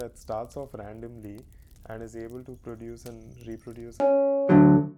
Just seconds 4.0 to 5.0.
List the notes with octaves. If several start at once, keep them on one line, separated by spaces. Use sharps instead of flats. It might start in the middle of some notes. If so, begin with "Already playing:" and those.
Already playing: C#4
D2 D3 F#3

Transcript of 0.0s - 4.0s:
that starts off randomly and is able to produce and reproduce